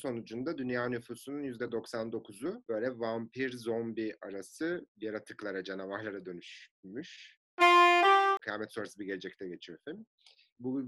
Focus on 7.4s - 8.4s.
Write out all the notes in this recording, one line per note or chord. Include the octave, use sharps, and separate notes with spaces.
F4
G4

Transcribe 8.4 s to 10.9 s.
Kıyamet sonrası bir gelecekte geçiyor film. Bu